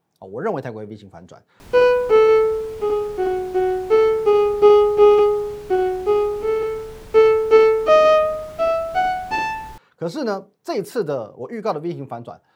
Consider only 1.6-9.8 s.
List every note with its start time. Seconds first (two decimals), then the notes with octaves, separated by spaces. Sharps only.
1.74 B4
2.10 A4
2.82 G#4
3.18 F#4
3.55 F#4
3.91 A4
4.26 G#4
4.62 G#4
4.98 G#4
5.70 F#4
6.07 G#4
6.43 A4
7.15 A4
7.51 A4
7.87 D#5
8.59 E5
8.95 F#5
9.32 A5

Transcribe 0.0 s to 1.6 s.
啊，我认为台股会 V 型反转。